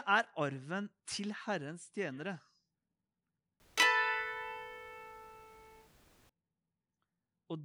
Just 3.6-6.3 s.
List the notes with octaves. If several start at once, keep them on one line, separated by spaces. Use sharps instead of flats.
A4 B4 A5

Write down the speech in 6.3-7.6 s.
Og